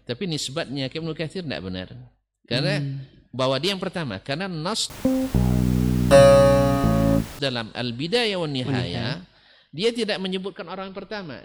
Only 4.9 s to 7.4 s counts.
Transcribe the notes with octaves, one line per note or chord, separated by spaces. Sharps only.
C4
B1
C#3
A1